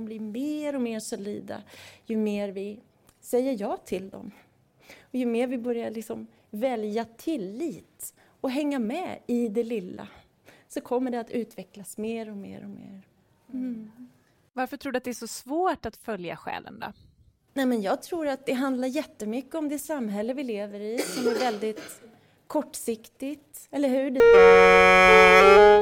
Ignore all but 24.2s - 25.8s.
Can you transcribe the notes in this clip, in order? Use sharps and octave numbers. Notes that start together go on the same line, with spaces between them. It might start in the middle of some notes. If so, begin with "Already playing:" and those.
Already playing: A#4
G3
F#3
A4
G3 G#4
G#3